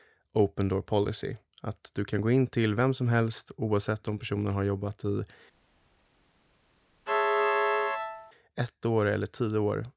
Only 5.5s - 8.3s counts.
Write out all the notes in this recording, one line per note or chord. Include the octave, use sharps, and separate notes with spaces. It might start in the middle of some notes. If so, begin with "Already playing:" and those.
G#4 C#5 E5 A5 C6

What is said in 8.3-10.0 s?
ett år eller tio år.